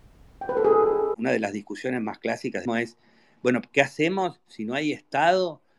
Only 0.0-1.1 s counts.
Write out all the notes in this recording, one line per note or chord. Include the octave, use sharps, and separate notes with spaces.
G5
B4
A4
G#4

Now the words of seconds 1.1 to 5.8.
Una de las discusiones más clásicas es, bueno, ¿qué hacemos si no hay Estado